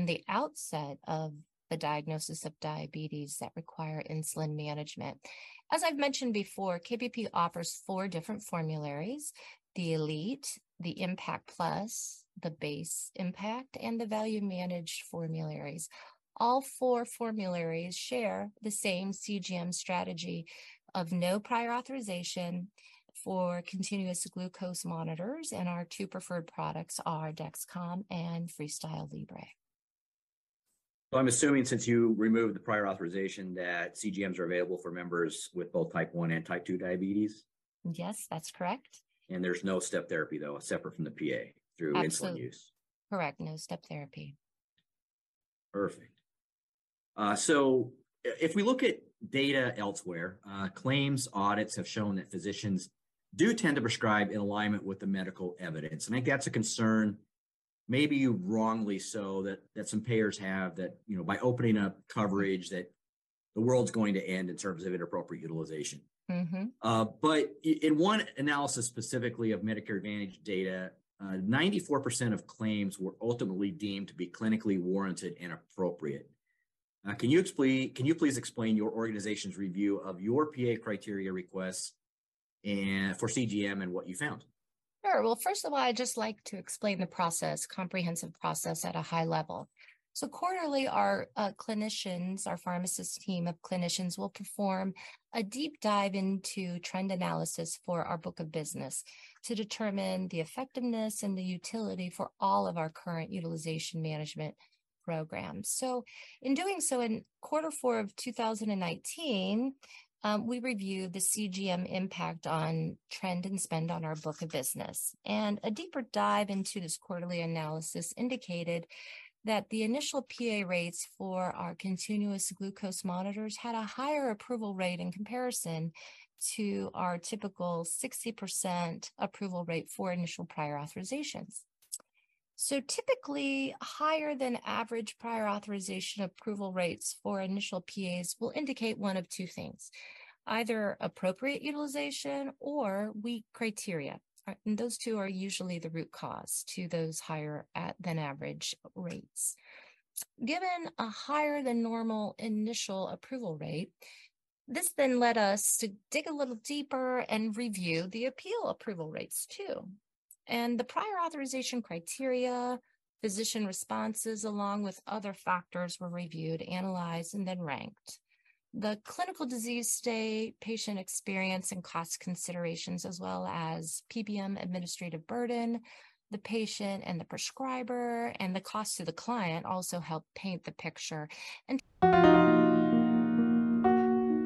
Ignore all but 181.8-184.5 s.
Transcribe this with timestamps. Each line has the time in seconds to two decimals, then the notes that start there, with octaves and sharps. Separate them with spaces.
182.02 F3 F#4
182.13 F4
182.24 D#4
182.34 F4
182.47 A#3
182.93 A#3
183.39 A#3
183.84 A#3 F#4
184.30 D#4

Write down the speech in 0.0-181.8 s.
the outset of the diagnosis of diabetes that require insulin management. As I've mentioned before, KPP offers four different formularies the Elite, the Impact Plus, the base impact, and the value managed formularies. all four formularies share the same CGM strategy of no prior authorization for continuous glucose monitors, and our two preferred products are Dexcom and Freestyle Libre. So I'm assuming since you removed the prior authorization that CGMs are available for members with both type 1 and type 2 diabetes? Yes, that's correct. And there's no step therapy though, separate from the PA through Absolutely. insulin use. Correct, no step therapy. Perfect. Uh, so if we look at data elsewhere, uh, claims audits have shown that physicians do tend to prescribe in alignment with the medical evidence. And I think that's a concern, maybe wrongly so, that that some payers have that, you know, by opening up coverage that the world's going to end in terms of inappropriate utilization. Mm-hmm. Uh, but in one analysis specifically of Medicare Advantage data, uh, 94% of claims were ultimately deemed to be clinically warranted and appropriate. Uh, can you explain? Can you please explain your organization's review of your PA criteria requests and for CGM and what you found? Sure. Well, first of all, I'd just like to explain the process, comprehensive process at a high level. So quarterly, our uh, clinicians, our pharmacist team of clinicians will perform a deep dive into trend analysis for our book of business to determine the effectiveness and the utility for all of our current utilization management programs. So in doing so, in quarter four of 2019, um, we reviewed the CGM impact on trend and spend on our book of business. And a deeper dive into this quarterly analysis indicated that the initial PA rates for our continuous glucose monitors had a higher approval rate in comparison to our typical 60% approval rate for initial prior authorizations. So typically higher than average prior authorization approval rates for initial PAs will indicate one of two things, either appropriate utilization or weak criteria. And those two are usually the root cause to those higher at, than average rates. Given a higher than normal initial approval rate, this then led us to dig a little deeper and review the appeal approval rates too. And the prior authorization criteria, physician responses, along with other factors were reviewed, analyzed, and then ranked. The clinical disease state, patient experience, and cost considerations, as well as PBM administrative burden, the patient and the prescriber, and the cost to the client also help paint the picture and